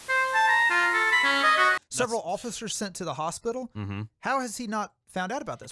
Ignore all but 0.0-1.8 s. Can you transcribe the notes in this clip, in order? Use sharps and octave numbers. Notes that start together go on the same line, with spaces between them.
C5
A5
A#5
F4
A4
B5
C#4
D#5
F#4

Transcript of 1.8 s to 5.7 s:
That's... Several officers sent to the hospital. Mm-hmm. How has he not found out about this?